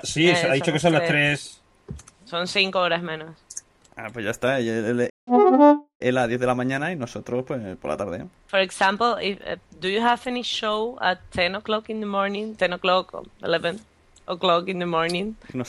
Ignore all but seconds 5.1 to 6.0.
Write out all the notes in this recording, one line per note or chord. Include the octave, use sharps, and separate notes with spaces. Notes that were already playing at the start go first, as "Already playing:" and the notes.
B3
G#4
F#4
C4
D4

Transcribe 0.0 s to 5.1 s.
sí, Eh, ha dicho que son las 3. Son cinco horas menos. Ah, pues ya está. Él, él-